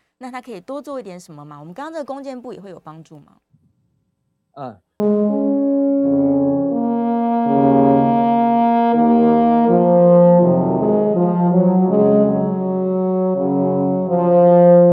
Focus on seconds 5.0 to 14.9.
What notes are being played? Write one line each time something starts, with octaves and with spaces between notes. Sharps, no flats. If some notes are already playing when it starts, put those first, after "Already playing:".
Already playing: G#3
C#4
F2 C#3
A#3
D#2 C#3
D#2 D#3 A#3
F3
F2 C3 D#3 F#3
G#3
F3
F#3
F2 C#3 G#3
F#3
F#2 C#3 F#3
F3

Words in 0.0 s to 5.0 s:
那他可以多做一点什么吗？我们刚刚这个弓箭步也会有帮助吗？嗯，